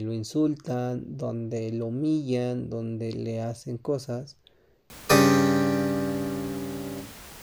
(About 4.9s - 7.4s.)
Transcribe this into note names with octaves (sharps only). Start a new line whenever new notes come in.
G2 C#3 D5 G5 D#6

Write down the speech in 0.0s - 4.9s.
lo insultan, donde lo humillan, donde le hacen cosas.